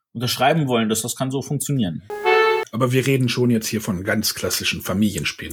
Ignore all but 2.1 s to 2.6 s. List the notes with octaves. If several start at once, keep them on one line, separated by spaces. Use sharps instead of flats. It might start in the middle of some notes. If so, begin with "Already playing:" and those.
Already playing: G#4
F#4 A4